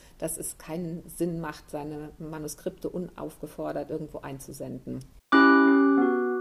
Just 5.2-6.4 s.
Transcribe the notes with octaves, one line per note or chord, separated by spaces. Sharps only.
C#4 E4 G4 D6 F#6
C#4 G4
B3 F#4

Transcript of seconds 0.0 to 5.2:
dass es keinen Sinn macht, seine Manuskripte unaufgefordert irgendwo einzusenden.